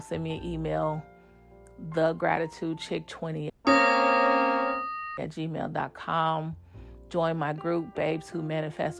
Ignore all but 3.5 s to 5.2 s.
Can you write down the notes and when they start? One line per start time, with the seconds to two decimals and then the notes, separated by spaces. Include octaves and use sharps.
3.67 A#3 C4 C#4 D#6 A#6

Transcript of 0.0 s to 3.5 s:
Send me an email, thegratitudechick20